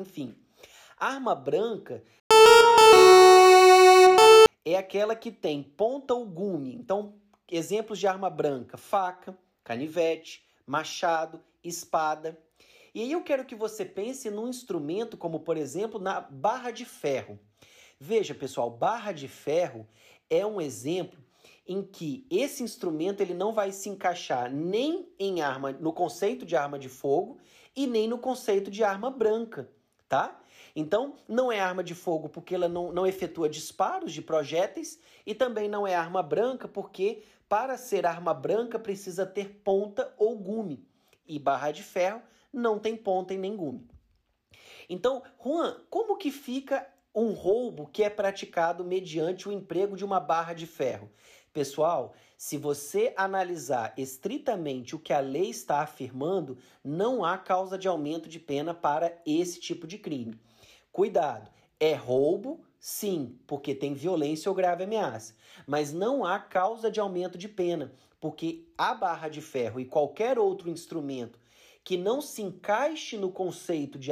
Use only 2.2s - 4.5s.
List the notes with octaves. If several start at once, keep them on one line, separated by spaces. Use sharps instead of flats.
A4
A#4
A4
F#4
A4